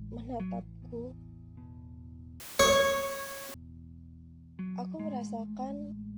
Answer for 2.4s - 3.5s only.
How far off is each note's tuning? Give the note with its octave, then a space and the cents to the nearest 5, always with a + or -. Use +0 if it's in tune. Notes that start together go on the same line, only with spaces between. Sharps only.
C#5 -15 C#6 +0